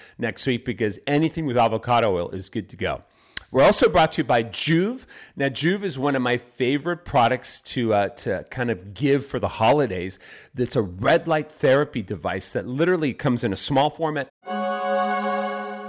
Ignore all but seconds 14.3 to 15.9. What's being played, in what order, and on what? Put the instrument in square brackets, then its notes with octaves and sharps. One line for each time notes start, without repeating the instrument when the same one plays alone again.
[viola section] G#3 C#5 F#5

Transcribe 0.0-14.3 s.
next week because anything with avocado oil is good to go. We're also brought to you by Joovv. Now, Joovv is one of my favorite products to uh, to kind of give for the holidays. That's a red light therapy device that literally comes in a small format.